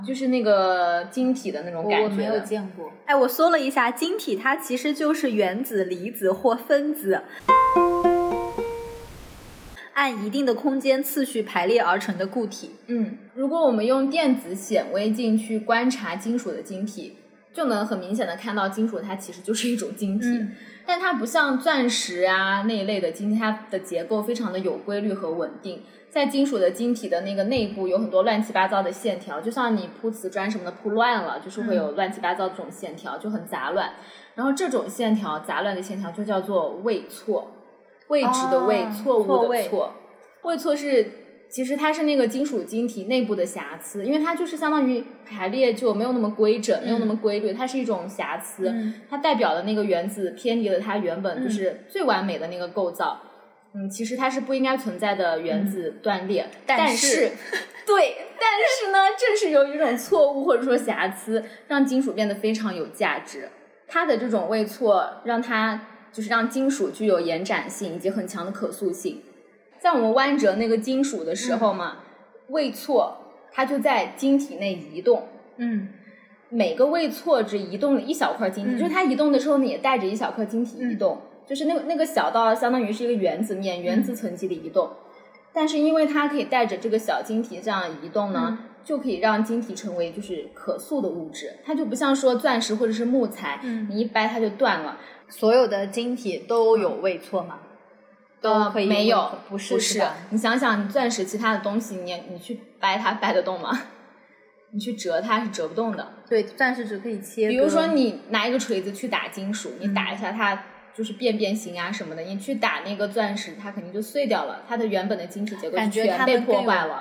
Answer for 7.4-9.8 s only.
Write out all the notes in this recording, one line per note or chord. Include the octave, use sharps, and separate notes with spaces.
A#4 C5
F4
F4
A#4
A#4